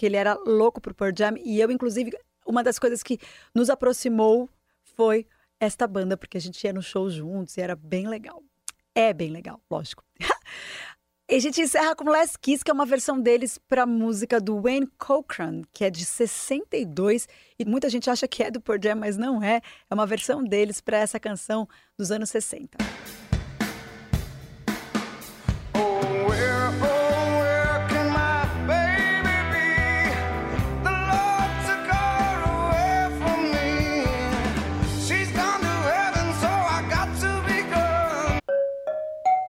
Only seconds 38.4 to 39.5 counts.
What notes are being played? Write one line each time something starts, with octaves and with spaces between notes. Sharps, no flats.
C#5
D#5
F#5